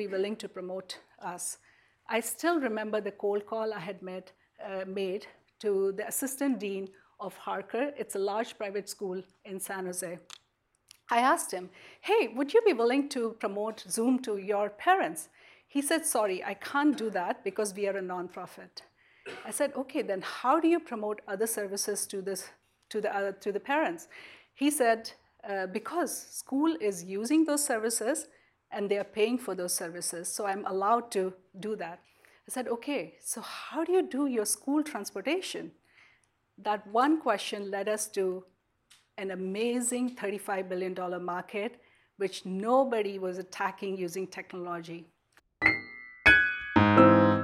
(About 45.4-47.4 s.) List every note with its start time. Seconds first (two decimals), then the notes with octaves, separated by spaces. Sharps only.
45.62 B6 C7
46.26 F#6 G#6 C#7 D#7
46.76 G#2
46.96 E3 C4 E6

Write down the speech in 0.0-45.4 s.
be willing to promote us? I still remember the cold call I had met, uh, made to the assistant dean of Harker. It's a large private school in San Jose. I asked him, hey, would you be willing to promote Zūm to your parents? He said, sorry, I can't do that because we are a nonprofit. I said, okay, then how do you promote other services to, this, to, the, uh, to the parents? He said, uh, because school is using those services and they are paying for those services, so I'm allowed to do that. I said, okay, so how do you do your school transportation? That one question led us to an amazing $35 billion market, which nobody was attacking using technology.